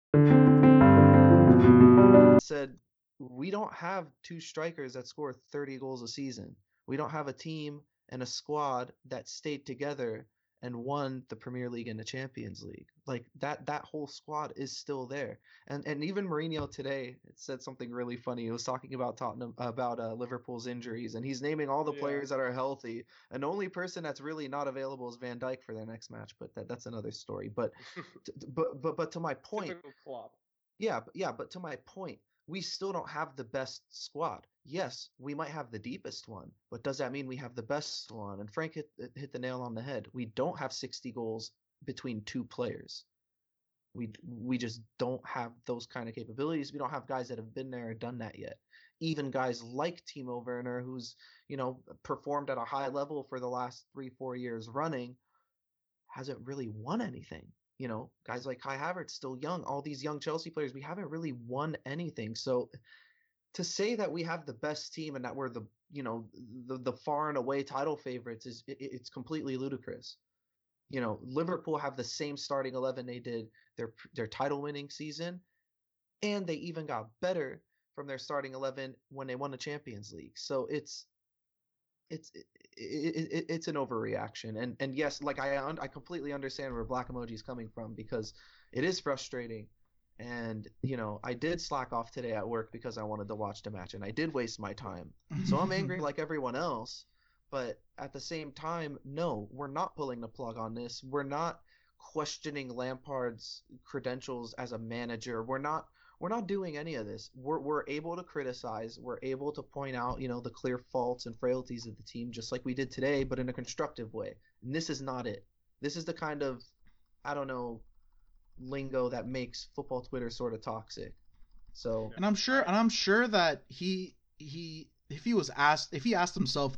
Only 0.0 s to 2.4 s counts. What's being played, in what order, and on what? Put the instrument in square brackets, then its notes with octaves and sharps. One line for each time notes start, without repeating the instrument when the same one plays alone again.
[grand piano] D3
C4
C4
C4
G2
D3
C4
F3
B2
B2
B2
G3
D4